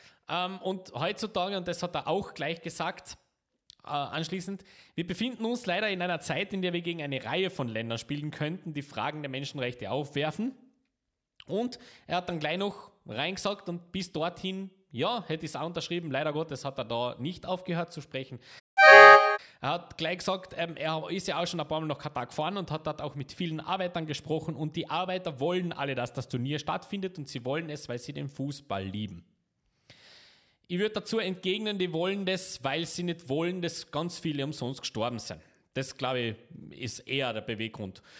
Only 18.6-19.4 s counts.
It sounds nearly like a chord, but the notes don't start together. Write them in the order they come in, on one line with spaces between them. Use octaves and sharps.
G5 D#5 C#5 G#4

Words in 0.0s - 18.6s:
Ähm, und heutzutage, und das hat er auch gleich gesagt, äh, anschließend, wir befinden uns leider in einer Zeit, in der wir gegen eine Reihe von Ländern spielen könnten, die Fragen der Menschenrechte aufwerfen. Und er hat dann gleich noch reingesagt und bis dorthin, ja, hätte ich es auch unterschrieben. Leider Gottes hat er da nicht aufgehört zu sprechen.